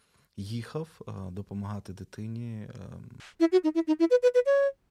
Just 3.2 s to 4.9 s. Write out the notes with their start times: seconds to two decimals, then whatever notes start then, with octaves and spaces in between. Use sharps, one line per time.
3.40 E4
3.52 F#4
3.64 D#4
3.75 E4
3.87 D#4
4.00 E4
4.11 B4
4.23 B4
4.34 B4
4.46 C#5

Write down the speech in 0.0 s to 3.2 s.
їхав допомагати дитині